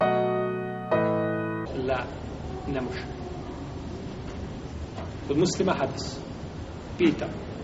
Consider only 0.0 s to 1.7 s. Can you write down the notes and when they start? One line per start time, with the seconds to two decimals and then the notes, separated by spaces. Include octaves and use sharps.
0.01 B2 F#3 A3 D#5 F#5
0.91 A2 E3 A3 B4 D#5